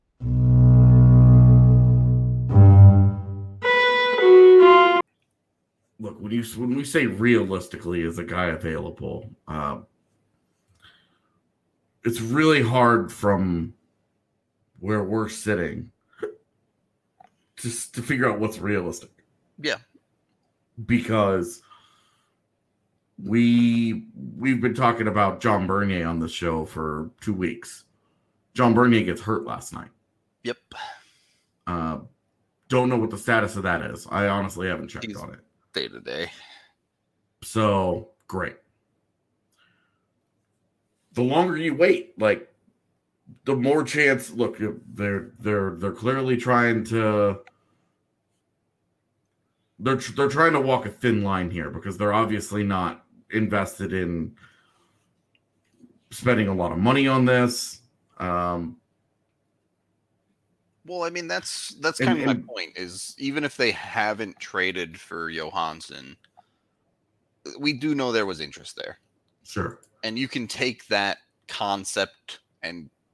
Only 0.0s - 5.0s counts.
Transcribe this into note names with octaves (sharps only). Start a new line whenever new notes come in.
B1
G2
B4
F#4
F4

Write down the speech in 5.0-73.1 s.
look when you when we say realistically is a guy available, uh, it's really hard from where we're sitting just to figure out what's realistic. Yeah. because we we've been talking about John Bernier on the show for two weeks. John Bernier gets hurt last night. yep. Uh, don't know what the status of that is. I honestly haven't checked He's- on it. Day to day. So great. The longer you wait, like the more chance. Look, they're they're they're clearly trying to. They're they're trying to walk a thin line here because they're obviously not invested in spending a lot of money on this. Um, Well, I mean that's that's And- kind of and- my point. Is even if they haven't traded for Johansson, we do know there was interest there, sure. and you can take that concept and